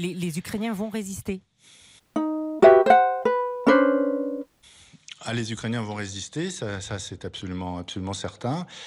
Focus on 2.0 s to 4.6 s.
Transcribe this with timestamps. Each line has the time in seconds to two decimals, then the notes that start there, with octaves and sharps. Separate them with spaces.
2.16 D#4
2.62 F#4 G4 B4 E5
2.86 C5 F#5
3.25 B4
3.67 C#4 D4 B4 C5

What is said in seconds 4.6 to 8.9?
Ah, les Ukrainiens vont résister, ça, c'est absolument, absolument certain.